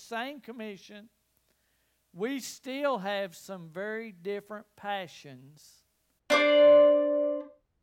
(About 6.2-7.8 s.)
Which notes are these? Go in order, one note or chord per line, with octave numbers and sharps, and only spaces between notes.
D4 C5 D5